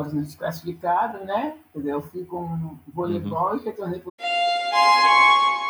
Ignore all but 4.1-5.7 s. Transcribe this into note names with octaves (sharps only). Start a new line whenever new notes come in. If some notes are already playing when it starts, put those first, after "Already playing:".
F5
G#5 C6
C#6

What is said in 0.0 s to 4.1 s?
desclassificado, né? Quer dizer, eu fui com voleibol uhum. e retornei para